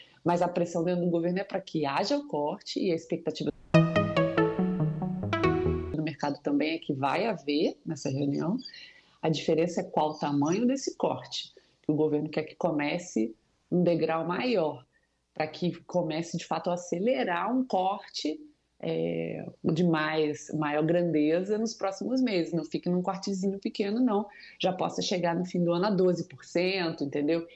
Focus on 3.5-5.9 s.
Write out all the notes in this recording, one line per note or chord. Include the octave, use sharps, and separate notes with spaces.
E3 D#5
G#2 D#5
E3 C#5
E3 A4
F#3
D#3
F#3
G#2
E4
E2 F#4
E2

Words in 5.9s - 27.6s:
do mercado também é que vai haver nessa reunião. A diferença é qual o tamanho desse corte. Que o governo quer que comece um degrau maior, para que comece de fato a acelerar um corte é, de mais, maior grandeza nos próximos meses. Não fique num cortezinho pequeno, não. Já possa chegar no fim do ano a 12%, entendeu?